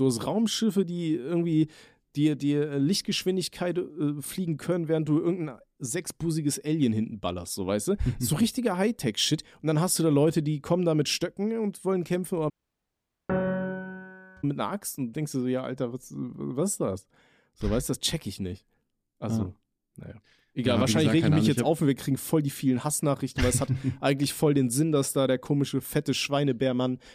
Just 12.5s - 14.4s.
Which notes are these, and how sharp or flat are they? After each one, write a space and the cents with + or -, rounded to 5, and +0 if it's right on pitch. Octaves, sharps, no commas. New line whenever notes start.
F#3 +20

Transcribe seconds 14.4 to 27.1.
mit einer Axt und denkst du so, ja, Alter, was, was ist das? So, weißt du, das check ich nicht. Also, Ja. naja. Egal, Ja, wahrscheinlich gesagt, rege ich mich jetzt auf und wir kriegen voll die vielen Hassnachrichten, weil es hat eigentlich voll den Sinn, dass da der komische, fette Schweinebärmann